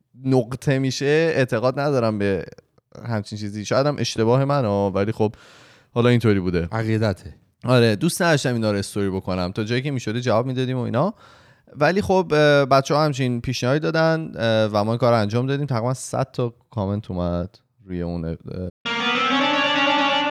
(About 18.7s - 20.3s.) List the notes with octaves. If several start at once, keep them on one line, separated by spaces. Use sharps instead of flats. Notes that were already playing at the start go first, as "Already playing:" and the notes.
A#3
B3
C4
C#4
D4
C#4
D4
C#4
D4
C#4
D4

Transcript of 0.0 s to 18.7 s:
نقطه میشه اعتقاد ندارم به همچین چیزی. شاید هم اشتباه من ها، ولی خب حالا اینطوری بوده. عقیدته. آره دوست نداشتم اینا رو استوری بکنم. تا جایی که می‌شده جواب می‌دادیم و اینا. ولی خب بچه ها همچین پیشنهادی دادن و ما این کار رو انجام دادیم. تقریبا 100 تا کامنت اومد روی اون